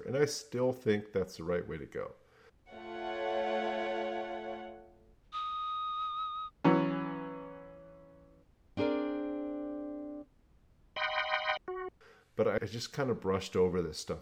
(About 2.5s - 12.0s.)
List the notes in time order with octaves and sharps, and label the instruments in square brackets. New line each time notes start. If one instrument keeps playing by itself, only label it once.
[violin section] A3 F4 C#5 F#5
[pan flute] D#6
[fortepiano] E3 F#3 B3 C#4
[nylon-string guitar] C4 D4 G#4 A#4 D5
[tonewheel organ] D#5 F#5 G5 B5 C6
F#4